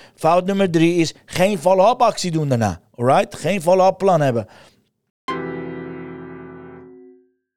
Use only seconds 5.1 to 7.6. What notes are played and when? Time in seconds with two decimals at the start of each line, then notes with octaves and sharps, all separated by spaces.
5.28 F1 E3 C4 F#4 G4 C6 B6